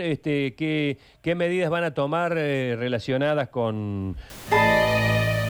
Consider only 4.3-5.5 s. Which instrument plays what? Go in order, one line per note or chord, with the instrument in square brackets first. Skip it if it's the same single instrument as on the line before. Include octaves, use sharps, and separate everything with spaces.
[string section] A1 D5 D#5 [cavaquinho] G#4 A5 B5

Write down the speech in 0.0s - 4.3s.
Este, ¿qué, qué medidas van a tomar eh, relacionadas con,